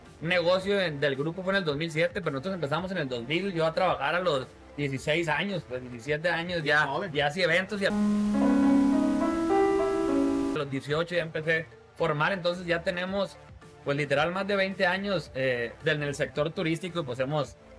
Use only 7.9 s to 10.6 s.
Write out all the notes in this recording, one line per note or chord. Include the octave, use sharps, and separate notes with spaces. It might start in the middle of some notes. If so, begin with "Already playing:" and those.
Already playing: G#3
C#4
B3
C#4
C#4
D#4
E4
G4
E4
C#4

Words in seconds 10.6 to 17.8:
los 18 ya empecé a formar, entonces ya tenemos pues literal más de 20 años eh, en el sector turístico y pues hemos,